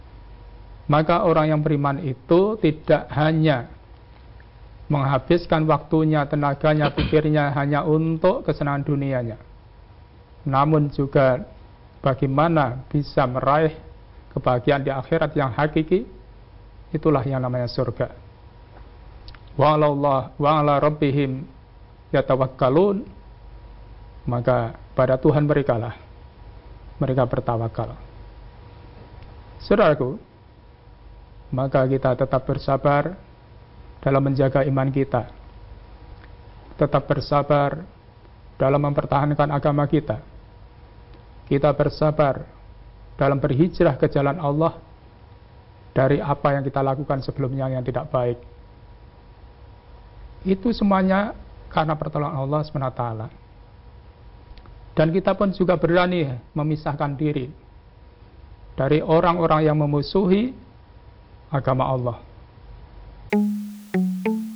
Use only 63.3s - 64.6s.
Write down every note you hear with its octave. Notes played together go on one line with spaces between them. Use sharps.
G#3
F#3
A3